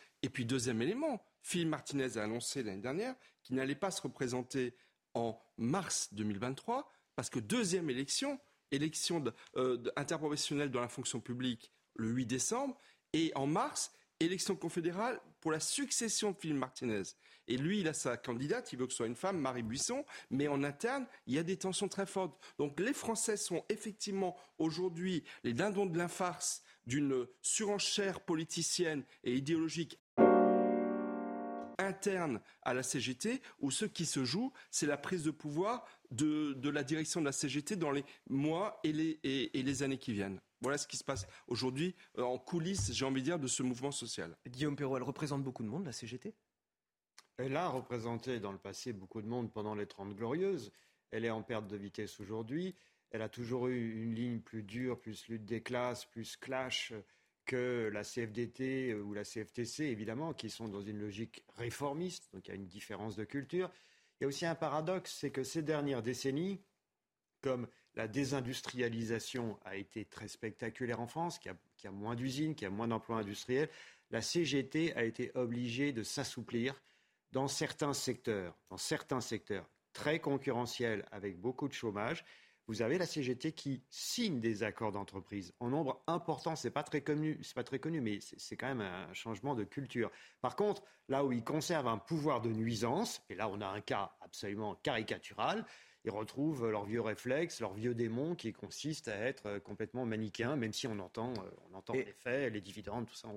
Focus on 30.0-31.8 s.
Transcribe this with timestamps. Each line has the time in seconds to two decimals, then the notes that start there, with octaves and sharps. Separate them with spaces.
30.18 G3 A#3 D4 F#4 C5